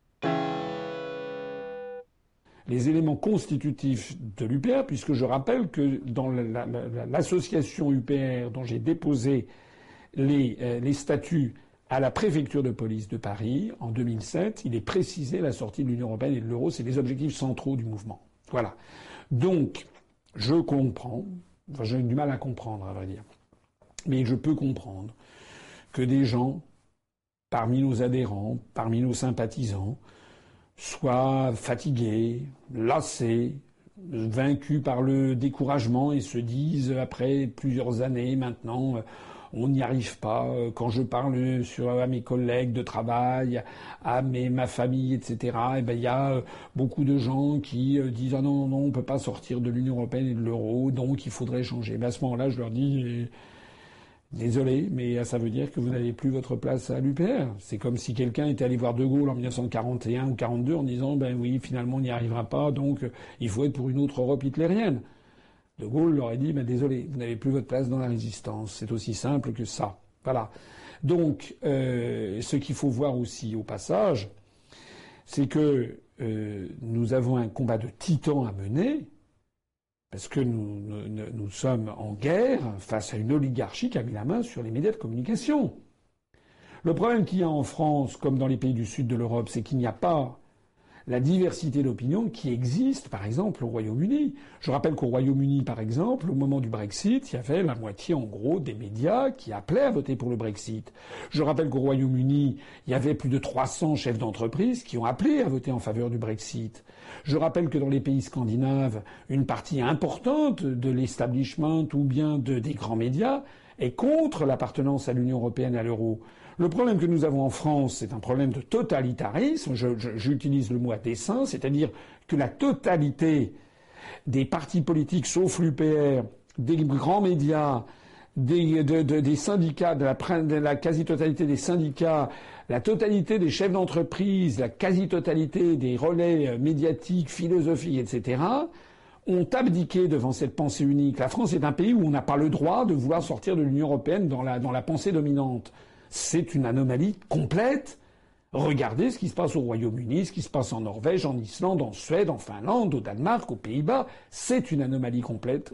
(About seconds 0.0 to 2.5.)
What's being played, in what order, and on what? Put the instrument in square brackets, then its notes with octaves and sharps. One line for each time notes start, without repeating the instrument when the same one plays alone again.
[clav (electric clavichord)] C#3 [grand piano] E3 C#4 E5 [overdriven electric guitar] B4 G5